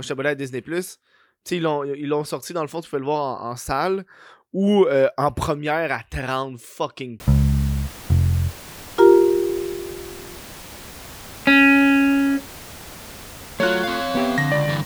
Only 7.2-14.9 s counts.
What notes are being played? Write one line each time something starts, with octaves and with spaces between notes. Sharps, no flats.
C#2
F1
F4 G4 A#4 A#5
C#4
F#3 A3 F4 F#4 C#5 F#6
C4 F5
B3 G4 E5
D3 A#6
C#2 D5
G2 E3